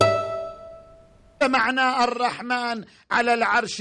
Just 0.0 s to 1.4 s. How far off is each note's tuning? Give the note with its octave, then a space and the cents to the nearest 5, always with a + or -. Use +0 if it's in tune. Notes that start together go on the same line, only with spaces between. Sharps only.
E5 -5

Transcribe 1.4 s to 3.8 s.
معنى الرحمن على العرش